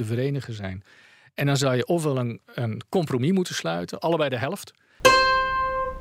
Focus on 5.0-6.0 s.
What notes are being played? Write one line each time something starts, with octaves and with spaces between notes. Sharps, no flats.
C5